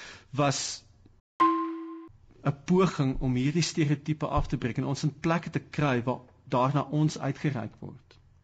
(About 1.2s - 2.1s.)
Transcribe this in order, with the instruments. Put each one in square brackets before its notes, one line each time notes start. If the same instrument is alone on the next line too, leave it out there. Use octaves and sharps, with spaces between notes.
[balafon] E4 C6